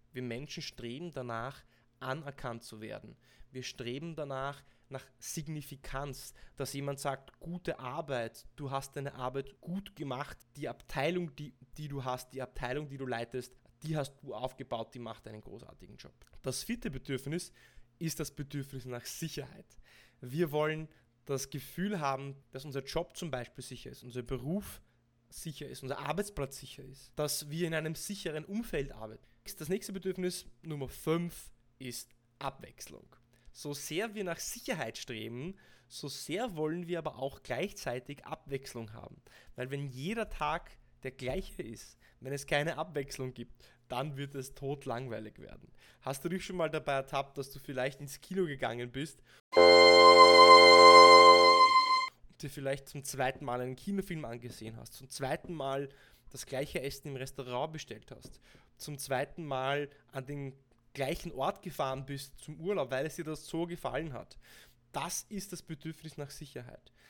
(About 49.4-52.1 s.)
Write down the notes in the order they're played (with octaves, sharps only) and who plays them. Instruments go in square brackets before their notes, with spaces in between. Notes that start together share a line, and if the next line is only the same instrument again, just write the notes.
[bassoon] F2 [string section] C6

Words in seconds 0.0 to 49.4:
Wir Menschen streben danach, anerkannt zu werden. Wir streben danach nach Signifikanz, dass jemand sagt, gute Arbeit, du hast deine Arbeit gut gemacht, die Abteilung, die, die du hast, die Abteilung, die du leitest, die hast du aufgebaut, die macht einen großartigen Job. Das vierte Bedürfnis ist das Bedürfnis nach Sicherheit. Wir wollen das Gefühl haben, dass unser Job zum Beispiel sicher ist, unser Beruf sicher ist, unser Arbeitsplatz sicher ist, dass wir in einem sicheren Umfeld arbeiten. Das nächste Bedürfnis, Nummer 5, ist Abwechslung. So sehr wir nach Sicherheit streben, so sehr wollen wir aber auch gleichzeitig Abwechslung haben. Weil wenn jeder Tag der gleiche ist, wenn es keine Abwechslung gibt, dann wird es totlangweilig werden. Hast du dich schon mal dabei ertappt, dass du vielleicht ins Kino gegangen bist